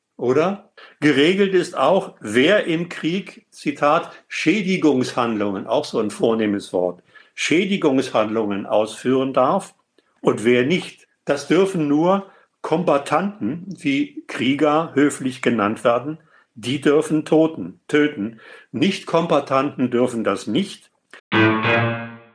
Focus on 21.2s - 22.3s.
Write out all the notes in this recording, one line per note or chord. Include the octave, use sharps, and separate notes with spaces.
A2
A#2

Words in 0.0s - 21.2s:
oder? Geregelt ist auch, wer im Krieg, Zitat, Schädigungshandlungen, auch so ein vornehmes Wort, Schädigungshandlungen ausführen darf und wer nicht. Das dürfen nur Kombattanten, wie Krieger höflich genannt werden, die dürfen toten, töten. Nicht-Kombattanten dürfen das nicht.